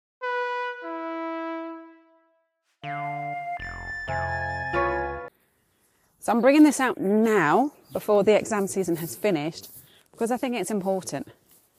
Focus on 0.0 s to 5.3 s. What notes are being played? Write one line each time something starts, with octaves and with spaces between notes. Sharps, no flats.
B4
E4
D3 F5
F1 A6
F2 C3 G#5
C#2 F4 B4 C#5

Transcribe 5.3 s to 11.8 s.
So, I'm bringing this out now before the exam season has finished because I think it's important.